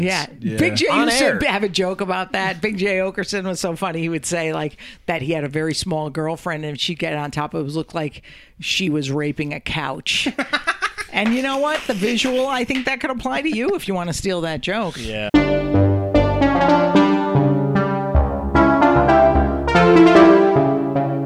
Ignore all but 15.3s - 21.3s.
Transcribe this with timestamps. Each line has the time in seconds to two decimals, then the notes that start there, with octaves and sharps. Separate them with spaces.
15.34 G1 D4
15.74 G2
16.14 G1 D4
16.41 C#4
16.55 F3
16.60 C#4
16.68 D4
16.95 G3 D4
17.35 C#3
17.75 G3
18.15 C#2
18.55 C#2 C#4 E4
18.81 D4 F4
18.95 C#2
19.08 E4 G4
19.35 C#2
19.68 A#4
19.75 F3 F4 A4
19.96 E4
20.06 F4
20.15 G3 E4 G4
20.56 C#3
20.95 C#3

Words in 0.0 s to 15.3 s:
Yeah. Yeah. Big Jay On used air. to have a joke about that. Big Jay Oakerson was so funny. He would say like that he had a very small girlfriend and she'd get on top of it, it looked like she was raping a couch. and you know what? The visual, I think that could apply to you if you want to steal that joke. Yeah.